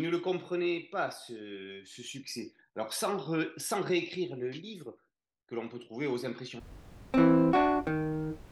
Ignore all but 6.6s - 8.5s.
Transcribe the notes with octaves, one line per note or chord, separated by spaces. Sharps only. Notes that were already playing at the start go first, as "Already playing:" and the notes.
E3 C4
D4 F#4
D#3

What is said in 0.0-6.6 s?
ne le comprenait pas, ce, succès. Alors, sans, sans réécrire le livre que l'on peut trouver aux impressions